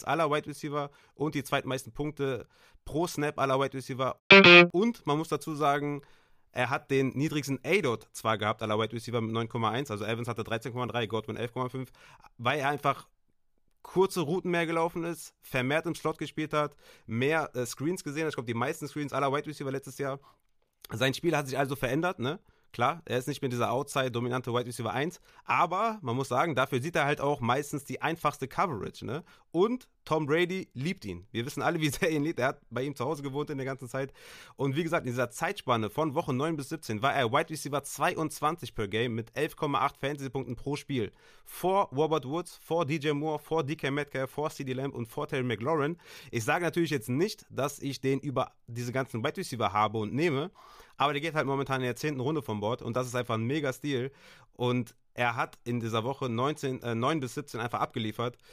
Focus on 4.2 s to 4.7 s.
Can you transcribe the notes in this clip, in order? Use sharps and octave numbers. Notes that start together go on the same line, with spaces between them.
G3
F3